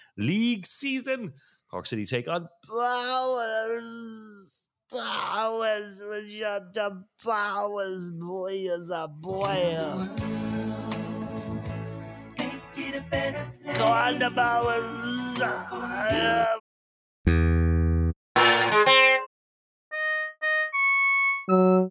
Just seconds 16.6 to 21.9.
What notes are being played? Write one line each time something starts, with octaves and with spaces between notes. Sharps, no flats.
E2
A2
G#3
C4
D#5
D#5
C#6
F#3 E6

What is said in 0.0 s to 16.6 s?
league season. Cork City take on Powers. Powers, we got the Powers, boy, is a boy. Go on the Bowers.